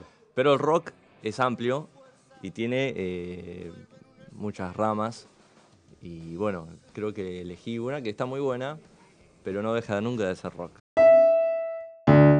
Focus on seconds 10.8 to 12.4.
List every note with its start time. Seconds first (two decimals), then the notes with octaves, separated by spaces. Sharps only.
10.97 E5
12.07 D2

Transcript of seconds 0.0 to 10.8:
Pero el rock es amplio y tiene eh, muchas ramas. Y bueno, creo que elegí una que está muy buena, pero no deja nunca de ser rock.